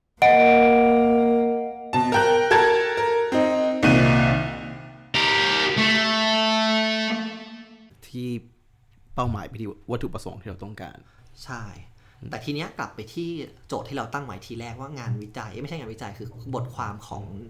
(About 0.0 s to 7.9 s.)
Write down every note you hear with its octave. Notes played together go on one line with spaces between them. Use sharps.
A#3 D#5 F#5 D7
B2 A5
A#4 G5 F#6
A4 A#4 A5 G#6 A6
A#4
C4 D#4
C2 A#2 D#3 F#6 D#7
G4 A#4
A3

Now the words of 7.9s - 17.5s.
ที่เป้าหมายไปที่วัตถุประสงค์ที่เราต้องการใช่แต่ทีเนี้ยกลับไปที่โจทย์ที่เราตั้งไว้ทีแรกว่างานวิจัยเอ้ยไม่ใช่งานวิจัยคือบทความของ